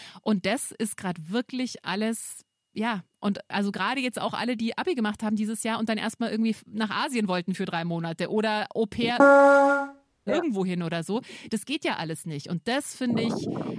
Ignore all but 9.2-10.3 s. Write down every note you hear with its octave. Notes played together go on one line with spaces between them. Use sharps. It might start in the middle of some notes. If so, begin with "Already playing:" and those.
Already playing: C#4